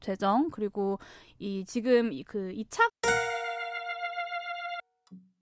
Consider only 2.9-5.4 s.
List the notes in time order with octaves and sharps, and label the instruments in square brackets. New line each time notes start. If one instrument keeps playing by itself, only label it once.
[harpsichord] A#4 F#5 [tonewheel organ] F5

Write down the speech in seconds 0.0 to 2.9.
제정 그리고 이 지금 그 2차